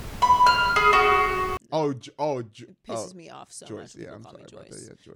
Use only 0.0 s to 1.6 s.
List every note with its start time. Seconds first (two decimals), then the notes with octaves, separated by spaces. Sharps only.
0.22 B5
0.46 F6
0.76 G#4
0.93 F#4